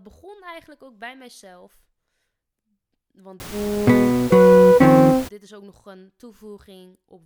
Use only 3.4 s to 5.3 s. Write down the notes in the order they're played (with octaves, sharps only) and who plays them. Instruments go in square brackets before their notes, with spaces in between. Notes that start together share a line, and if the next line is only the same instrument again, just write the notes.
[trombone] G#3
[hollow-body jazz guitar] B2 B3
[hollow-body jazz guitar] F#3 [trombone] B4
[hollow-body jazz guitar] D#3 F3 C#4 [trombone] C4